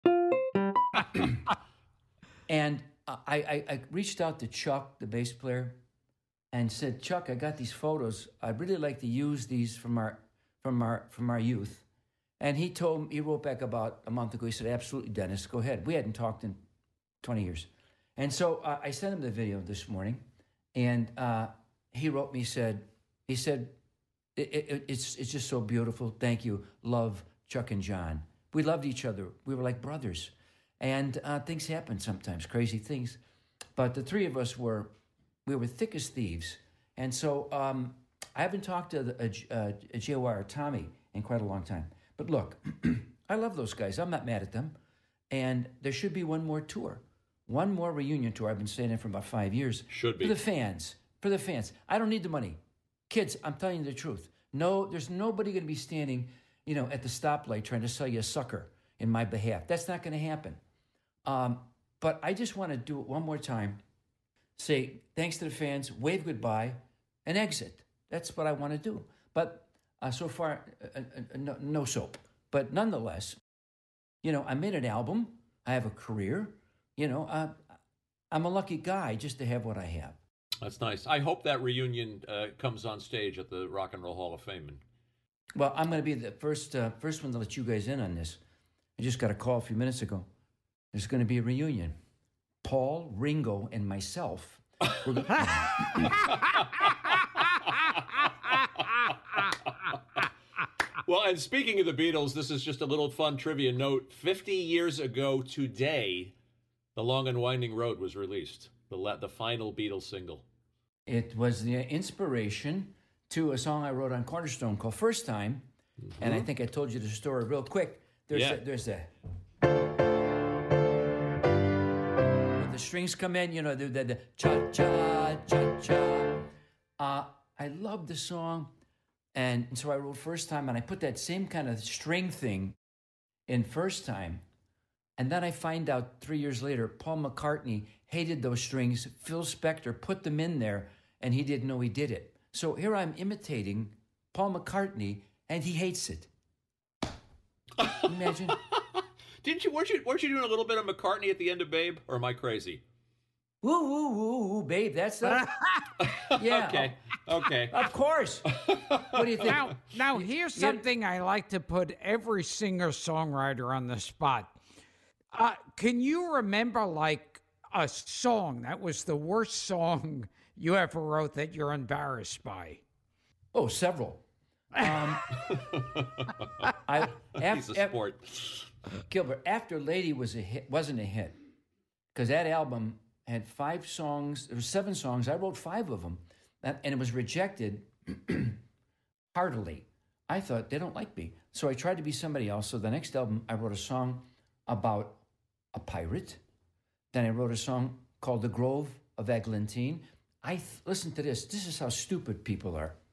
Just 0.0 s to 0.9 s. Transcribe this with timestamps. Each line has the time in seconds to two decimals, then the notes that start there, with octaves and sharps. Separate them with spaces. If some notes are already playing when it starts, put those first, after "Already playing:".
0.06 F4
0.32 C5
0.55 G3
0.76 B5